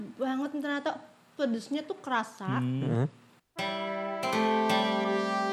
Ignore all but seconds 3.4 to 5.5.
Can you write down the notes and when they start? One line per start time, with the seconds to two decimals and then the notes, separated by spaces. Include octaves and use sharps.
3.58 G3 E4
4.23 C4
4.32 A3 G4
4.69 G3
5.06 G4